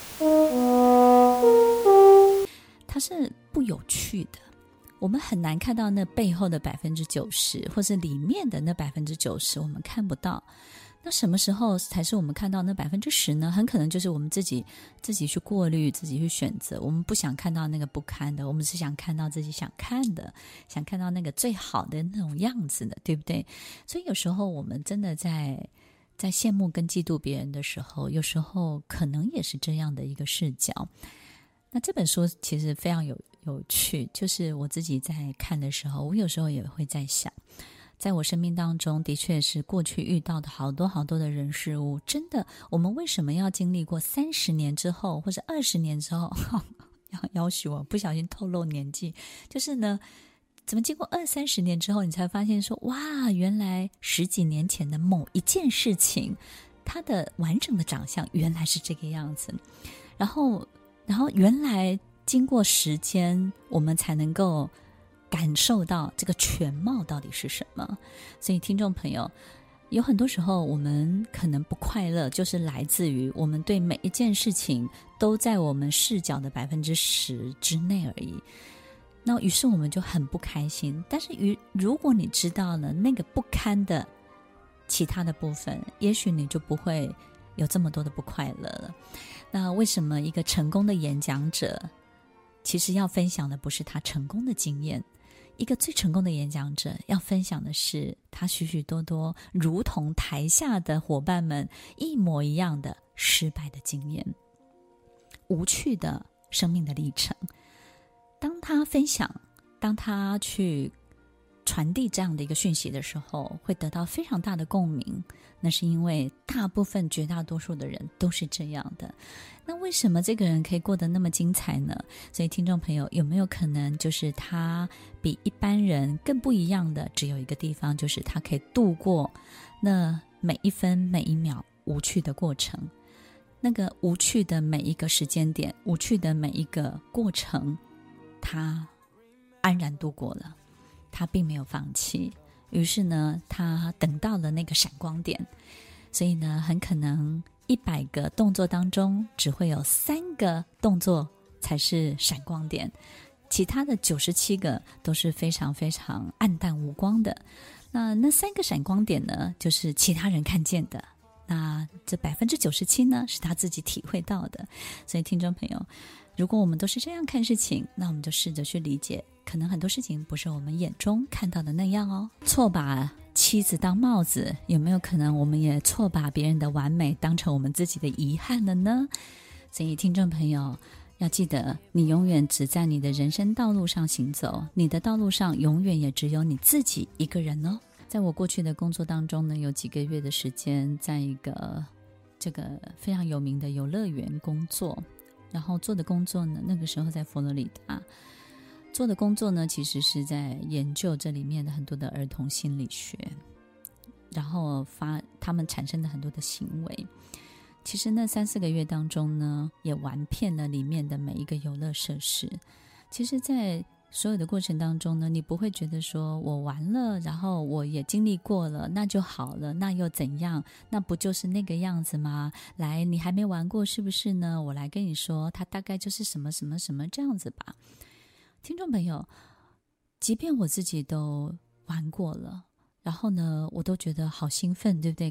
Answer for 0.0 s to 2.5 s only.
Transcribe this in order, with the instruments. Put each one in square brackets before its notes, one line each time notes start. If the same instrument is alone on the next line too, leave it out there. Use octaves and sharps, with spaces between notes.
[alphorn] D#4
B3
A#4
G4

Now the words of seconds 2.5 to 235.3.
它是不有趣的。我们很难看到那背后的百分之九十，或是里面的那百分之九十，我们看不到。那什么时候才是我们看到那百分之十呢？很可能就是我们自己自己去过滤，自己去选择。我们不想看到那个不堪的，我们是想看到自己想看的，想看到那个最好的那种样子的，对不对？所以有时候我们真的在在羡慕跟嫉妒别人的时候，有时候可能也是这样的一个视角。那这本书其实非常有有趣，就是我自己在看的时候，我有时候也会在想。在我生命当中，的确是过去遇到的好多好多的人事物。真的，我们为什么要经历过三十年之后，或者二十年之后？要要许我不小心透露年纪，就是呢，怎么经过二三十年之后，你才发现说，哇，原来十几年前的某一件事情，它的完整的长相原来是这个样子。然后，然后原来经过时间，我们才能够。感受到这个全貌到底是什么？所以，听众朋友，有很多时候我们可能不快乐，就是来自于我们对每一件事情都在我们视角的百分之十之内而已。那于是我们就很不开心。但是，于如果你知道了那个不堪的其他的部分，也许你就不会有这么多的不快乐了。那为什么一个成功的演讲者，其实要分享的不是他成功的经验？一个最成功的演讲者要分享的是他许许多多如同台下的伙伴们一模一样的失败的经验，无趣的生命的历程。当他分享，当他去。传递这样的一个讯息的时候，会得到非常大的共鸣。那是因为大部分、绝大多数的人都是这样的。那为什么这个人可以过得那么精彩呢？所以，听众朋友，有没有可能就是他比一般人更不一样的？只有一个地方，就是他可以度过那每一分每一秒无趣的过程，那个无趣的每一个时间点，无趣的每一个过程，他安然度过了。他并没有放弃，于是呢，他等到了那个闪光点，所以呢，很可能一百个动作当中，只会有三个动作才是闪光点，其他的九十七个都是非常非常暗淡无光的。那那三个闪光点呢，就是其他人看见的，那这百分之九十七呢，是他自己体会到的。所以，听众朋友。如果我们都是这样看事情，那我们就试着去理解，可能很多事情不是我们眼中看到的那样哦。错把妻子当帽子，有没有可能我们也错把别人的完美当成我们自己的遗憾了呢？所以，听众朋友要记得，你永远只在你的人生道路上行走，你的道路上永远也只有你自己一个人哦。在我过去的工作当中呢，有几个月的时间，在一个这个非常有名的游乐园工作。然后做的工作呢，那个时候在佛罗里达做的工作呢，其实是在研究这里面的很多的儿童心理学，然后发他们产生的很多的行为。其实那三四个月当中呢，也玩遍了里面的每一个游乐设施。其实，在所有的过程当中呢，你不会觉得说我完了，然后我也经历过了，那就好了，那又怎样？那不就是那个样子吗？来，你还没玩过是不是呢？我来跟你说，它大概就是什么什么什么这样子吧。听众朋友，即便我自己都玩过了。然后呢，我都觉得好兴奋，对不对？